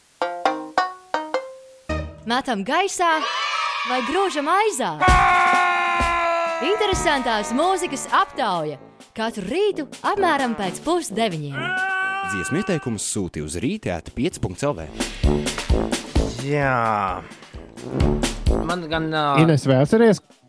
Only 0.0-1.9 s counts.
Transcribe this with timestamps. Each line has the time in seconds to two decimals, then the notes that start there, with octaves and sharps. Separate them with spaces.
0.22 F3
0.45 D#3 C4
0.78 F#4
1.14 D#4
1.34 C5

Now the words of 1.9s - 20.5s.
Metam gaisā vai grūžam aizā. Interesantās mūzikas aptauja katru rītu apmēram pēc pusdeviņiem. Dziesmu ieteikumus sūti uz rītēta 5.CLV. Jā. Man gan. Uh, Ines vēsties,